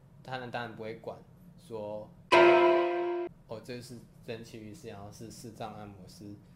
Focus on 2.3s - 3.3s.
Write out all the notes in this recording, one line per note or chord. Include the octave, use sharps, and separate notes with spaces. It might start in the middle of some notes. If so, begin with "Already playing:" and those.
F4 C5 E5 G#5 A#5 B5